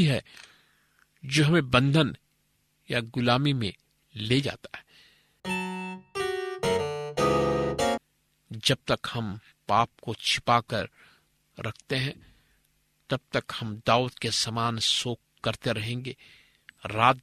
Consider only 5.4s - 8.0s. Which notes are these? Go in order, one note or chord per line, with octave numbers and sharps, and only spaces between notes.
F#3 A5
F#4 G4
F#2 F#3 A3 A#4 F#5 C6
D3
C#2 G#2 E3 B3 G4 D#5
A#3 C4 C#4 F#4 C#5 F5